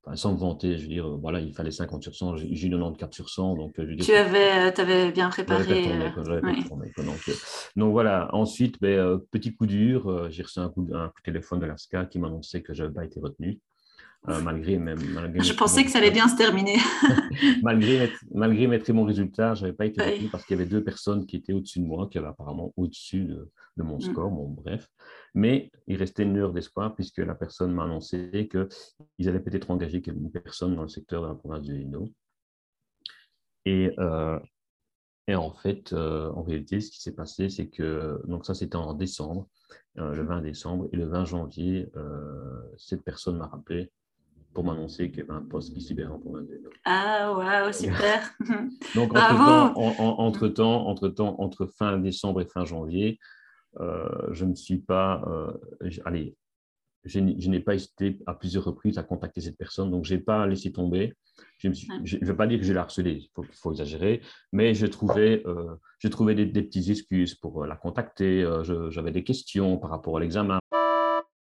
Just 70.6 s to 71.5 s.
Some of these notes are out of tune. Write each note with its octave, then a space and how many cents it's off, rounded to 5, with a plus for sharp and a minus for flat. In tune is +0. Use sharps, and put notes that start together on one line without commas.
E4 +0 D5 +0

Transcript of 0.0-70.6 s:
sans me vanter, je veux dire, voilà, il fallait 50 sur 100, j'ai eu 94 sur 100. Donc, je veux dire, tu avais, avais bien préparé. donc, voilà, ensuite, ben, petit coup dur, j'ai reçu un coup, un coup de téléphone de l'ASCA qui m'annonçait que je n'avais pas été retenu. Euh, malgré, même, Je pensais que ça allait bien se terminer. malgré, malgré mes très bons résultats, je n'avais pas été retenu parce qu'il y avait deux personnes qui étaient au-dessus de moi, qui avaient apparemment au-dessus de, de, mon mm. score, bon, bref. Mais il restait une heure d'espoir puisque la personne m'a annoncé qu'ils allaient peut-être engager une personne dans le secteur de la province de Lino. Et, euh, et en fait, euh, en réalité, ce qui s'est passé, c'est que, donc ça c'était en décembre, le 20 décembre, et le 20 janvier, cette personne m'a rappelé pour m'annoncer qu'il y avait un poste qui s'y libérait en province Ah, waouh, super Donc, entre-temps, entre temps, entre temps, entre fin décembre et fin janvier, euh, je ne suis pas... Euh, allez, je n'ai pas hésité à plusieurs reprises à contacter cette personne, donc je n'ai pas laissé tomber. Je ne veux pas dire que je l'ai harcelée, il faut, exagérer, mais je trouvais, euh, je trouvais des, petites excuses pour la contacter. J'avais des questions par rapport à l'examen.